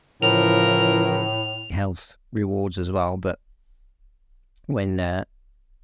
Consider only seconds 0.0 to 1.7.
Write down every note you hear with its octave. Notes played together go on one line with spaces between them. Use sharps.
A2 C#3 E3 F3 A#4 F7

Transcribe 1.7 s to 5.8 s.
health rewards as well. But when uh,